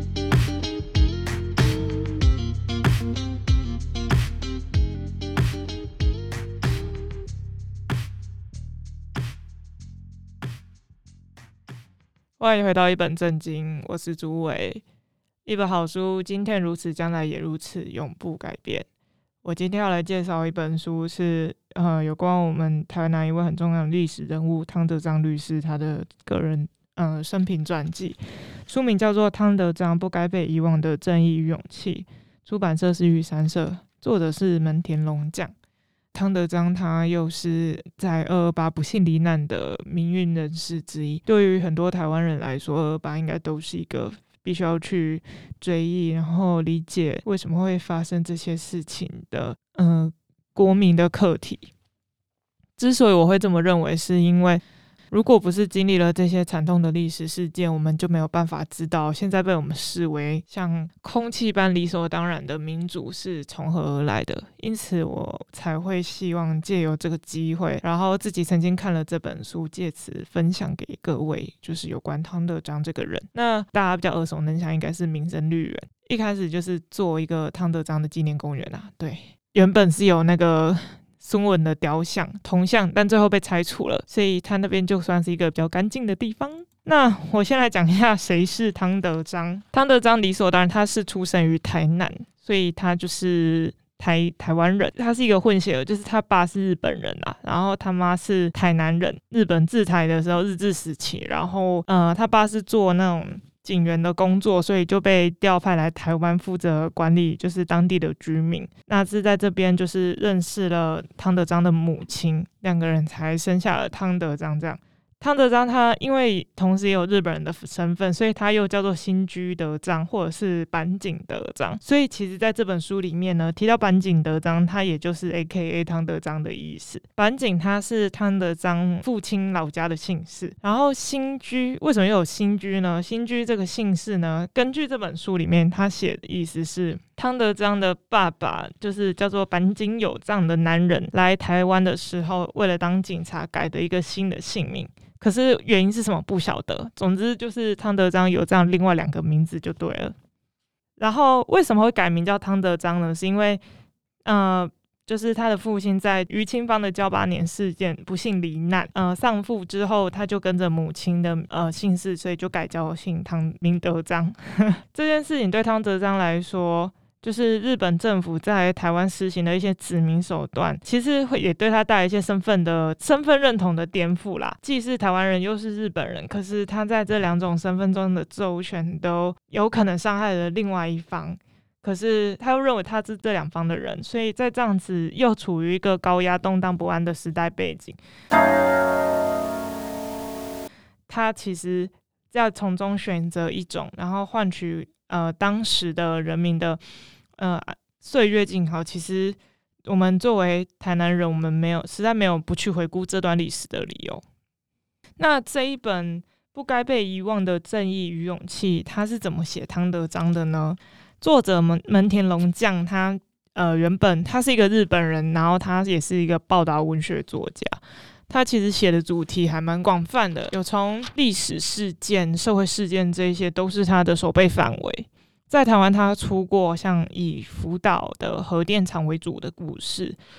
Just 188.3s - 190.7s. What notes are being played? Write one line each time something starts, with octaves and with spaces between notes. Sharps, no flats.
F#2 A3 D#4 F5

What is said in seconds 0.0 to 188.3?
欢迎回到一本正经，我是朱伟。一本好书，今天如此，将来也如此，永不改变。我今天要来介绍一本书是，是呃有关我们台南一位很重要的历史人物汤德章律师他的个人呃生平传记，书名叫做《汤德章不该被遗忘的正义与勇气》，出版社是玉山社，作者是门田龙将。汤德章他又是在二二八不幸罹难的名运人士之一。对于很多台湾人来说，二二八应该都是一个必须要去追忆，然后理解为什么会发生这些事情的，嗯、呃，国民的课题。之所以我会这么认为，是因为。如果不是经历了这些惨痛的历史事件，我们就没有办法知道现在被我们视为像空气般理所当然的民主是从何而来的。因此，我才会希望借由这个机会，然后自己曾经看了这本书，借此分享给各位，就是有关汤德章这个人。那大家比较耳熟能详，应该是民生绿园，一开始就是做一个汤德章的纪念公园啊。对，原本是有那个。孙文的雕像、铜像，但最后被拆除了，所以他那边就算是一个比较干净的地方。那我先来讲一下谁是汤德章。汤德章理所当然，他是出生于台南，所以他就是台台湾人。他是一个混血儿，就是他爸是日本人啊，然后他妈是台南人。日本治台的时候，日治时期，然后呃，他爸是做那种。警员的工作，所以就被调派来台湾负责管理，就是当地的居民。那是在这边就是认识了汤德章的母亲，两个人才生下了汤德章这样。汤德章他因为同时也有日本人的身份，所以他又叫做新居德章或者是坂井德章。所以其实在这本书里面呢，提到坂井德章，他也就是 AKA 汤德章的意思。坂井他是汤德章父亲老家的姓氏。然后新居为什么又有新居呢？新居这个姓氏呢，根据这本书里面他写的意思是，汤德章的爸爸就是叫做坂井有章的男人来台湾的时候，为了当警察改的一个新的姓名。可是原因是什么不晓得，总之就是汤德章有这样另外两个名字就对了。然后为什么会改名叫汤德章呢？是因为，呃，就是他的父亲在于清芳的交八年事件不幸罹难，呃，丧父之后，他就跟着母亲的呃姓氏，所以就改叫姓汤明德章。这件事情对汤德章来说。就是日本政府在台湾实行的一些殖民手段，其实会也对他带来一些身份的身份认同的颠覆啦。既是台湾人，又是日本人，可是他在这两种身份中的周旋都有可能伤害了另外一方。可是他又认为他是这两方的人，所以在这样子又处于一个高压、动荡不安的时代背景，